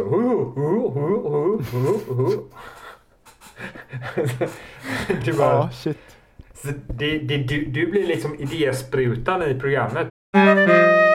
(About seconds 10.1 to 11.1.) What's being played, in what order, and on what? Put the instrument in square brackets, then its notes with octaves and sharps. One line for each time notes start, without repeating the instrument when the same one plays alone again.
[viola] G3 [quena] G#5
[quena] D#5
D5
[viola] F3 [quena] D#5